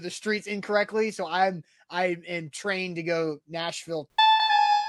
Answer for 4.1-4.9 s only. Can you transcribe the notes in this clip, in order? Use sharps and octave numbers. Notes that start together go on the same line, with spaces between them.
A5
A5
G#5